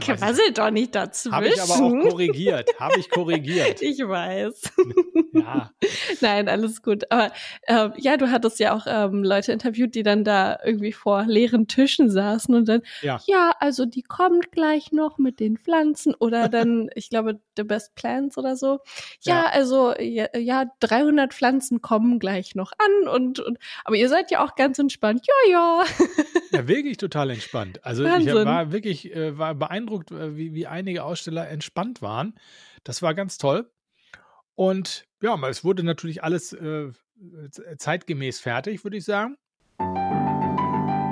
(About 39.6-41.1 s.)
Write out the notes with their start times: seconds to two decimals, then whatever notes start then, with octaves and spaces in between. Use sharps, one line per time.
39.79 F#2 A5
39.96 G5
40.10 D3 G3 B3 G5
40.27 A5
40.41 F#2 A5
40.58 B5
40.73 D3 G3 B3 A5
40.88 G5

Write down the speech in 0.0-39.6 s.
quassel doch nicht dazwischen. Habe ich aber auch korrigiert. Habe ich korrigiert. Ich weiß. Ja, Nein, alles gut. Aber ähm, ja, du hattest ja auch ähm, Leute interviewt, die dann da irgendwie vor leeren Tischen saßen und dann, Ja. ja, also die kommt gleich noch mit den Pflanzen oder dann, ich glaube, The Best Plants oder so. Ja, Ja. also ja, ja, 300 Pflanzen kommen gleich noch an und, und aber ihr seid ja auch ganz entspannt. Ja, ja. ja, wirklich total entspannt. Also Wahnsinn. ich war wirklich äh, war beeindruckt, äh, wie, wie einige Aussteller entspannt waren. Das war ganz toll. Und ja, aber es wurde natürlich alles äh, zeitgemäß fertig, würde ich sagen.